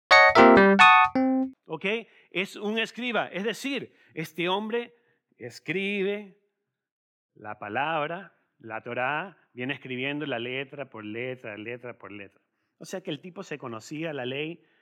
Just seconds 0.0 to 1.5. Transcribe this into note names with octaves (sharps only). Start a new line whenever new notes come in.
C#5 D#5 F#5 A5 A#6 C#7
A#3 C4 F4 G4 A#4 E5
G3
F#5 A5 C#6 D#6
C4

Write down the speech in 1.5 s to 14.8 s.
¿ok? Es un escriba, es decir, este hombre escribe la palabra, la Torá, viene escribiendo la letra por letra, letra por letra. O sea que el tipo se conocía la ley